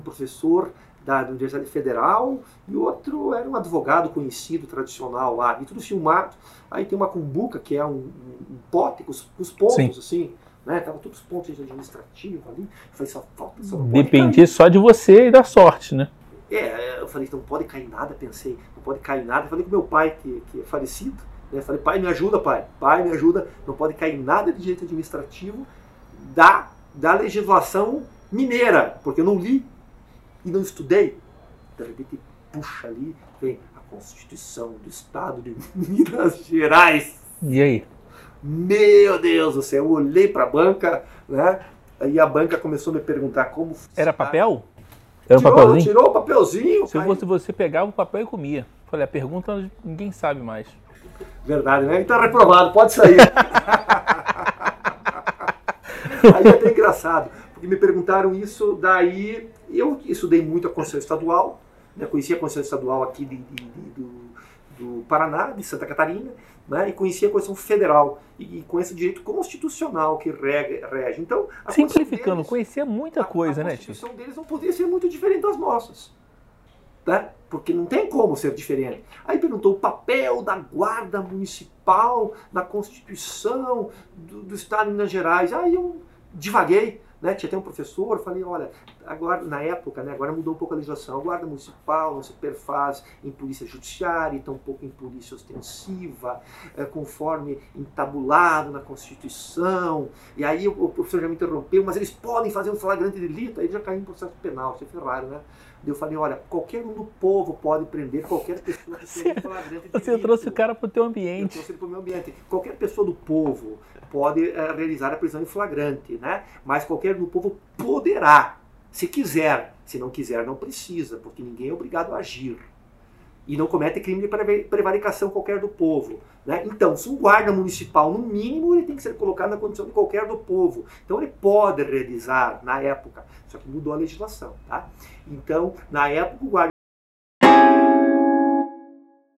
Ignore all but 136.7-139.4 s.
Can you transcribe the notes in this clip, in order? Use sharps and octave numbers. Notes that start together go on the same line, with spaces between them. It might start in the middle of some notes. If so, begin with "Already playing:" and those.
C4 C#4 E4 G4 G#4